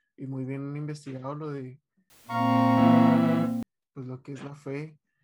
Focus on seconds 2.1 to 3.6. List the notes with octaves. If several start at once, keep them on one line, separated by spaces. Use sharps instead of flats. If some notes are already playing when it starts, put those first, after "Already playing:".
A#2 C4 F5 A#5 C#6
E3 A#3